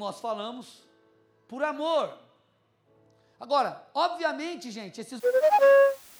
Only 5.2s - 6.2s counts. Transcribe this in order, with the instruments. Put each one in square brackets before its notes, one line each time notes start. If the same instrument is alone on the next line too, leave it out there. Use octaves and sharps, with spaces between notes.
[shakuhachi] B4
C5
D#5
G#5
C#5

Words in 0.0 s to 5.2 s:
nós falamos, por amor. Agora, obviamente, gente, esses